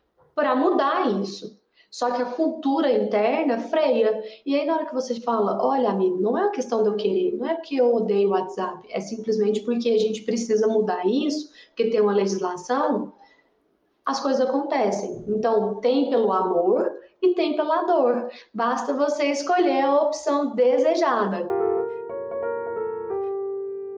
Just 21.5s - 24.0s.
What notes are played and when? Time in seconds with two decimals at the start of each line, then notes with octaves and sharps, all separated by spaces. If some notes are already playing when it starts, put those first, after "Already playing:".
Already playing: F4 G4 A#4
21.60 A4
21.76 A#4
22.09 C#5
22.31 C#5
22.42 A#4
22.66 A#4
22.76 A4
23.10 G4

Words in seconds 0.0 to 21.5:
para mudar isso. Só que a cultura interna freia. E aí, na hora que você fala, olha, amigo, não é uma questão de eu querer, não é porque eu odeio o WhatsApp, é simplesmente porque a gente precisa mudar isso, porque tem uma legislação, as coisas acontecem. Então, tem pelo amor e tem pela dor. Basta você escolher a opção desejada.